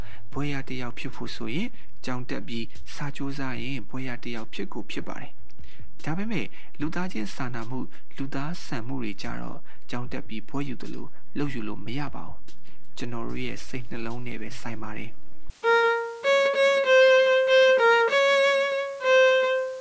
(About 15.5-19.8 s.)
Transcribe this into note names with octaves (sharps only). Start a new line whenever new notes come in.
A#4
C#5
C#5
C5
C5
A#4
C#5
C5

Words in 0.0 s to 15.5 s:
ဘွဲရတယောက်ဖြစ်ဖို့ဆိုရင်ကြောင်တက်ပြီးစာကြိုးစားရင်ဘွဲရတယောက်ဖြစ်ကိုဖြစ်ပါတယ်ဒါပေမဲ့လူသားချင်းစာနာမှုလူသားဆန်မှုတွေကြတော့ကြောင်းတက်ပြီးဘွဲယူတယ်လို့လှုပ်ယူလို့မရပါဘူးကျွန်တော်တို့ရဲ့စိတ်နှလုံးနဲ့ပဲဆိုင်ပါတယ်